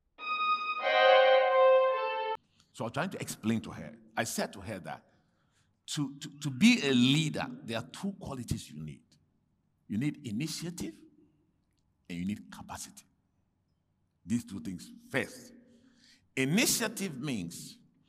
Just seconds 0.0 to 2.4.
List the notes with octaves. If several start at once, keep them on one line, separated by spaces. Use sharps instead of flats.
D#6
C5 C#5 D#5 F#5 G5 C6
C5
A4